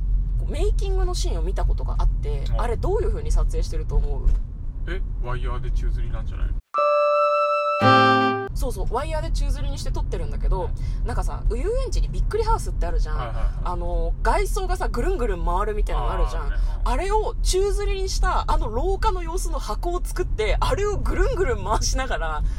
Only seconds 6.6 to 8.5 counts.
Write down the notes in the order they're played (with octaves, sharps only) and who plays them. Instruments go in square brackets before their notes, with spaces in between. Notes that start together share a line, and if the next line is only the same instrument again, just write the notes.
[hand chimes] D5 D6 [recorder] E6
[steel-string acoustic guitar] A2 C4 [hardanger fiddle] G4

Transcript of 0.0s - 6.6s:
メイキングのシーンを見たことがあって、うんあれどういう風に撮影してると思う？えワイヤーで宙吊りなんじゃないの？